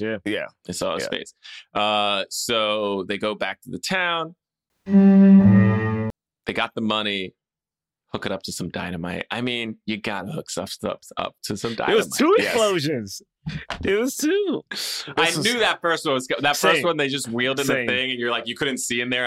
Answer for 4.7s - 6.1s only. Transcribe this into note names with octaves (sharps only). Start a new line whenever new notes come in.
G3
A2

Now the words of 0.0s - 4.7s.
Yeah. yeah, They saw his Yeah. face. Uh, so they go back to the town.